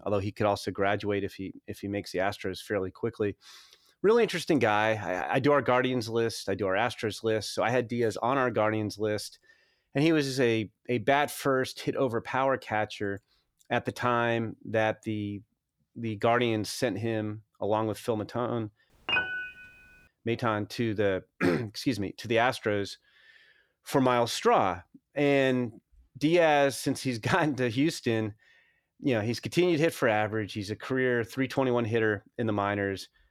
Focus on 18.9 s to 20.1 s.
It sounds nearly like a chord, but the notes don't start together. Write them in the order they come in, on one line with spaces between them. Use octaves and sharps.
F7 D#7 F#6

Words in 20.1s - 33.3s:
Maton to the excuse me to the Astros for Myles Straw. And Diaz, since he's gotten to Houston, you know, he's continued to hit for average. He's a career 321 hitter in the minors,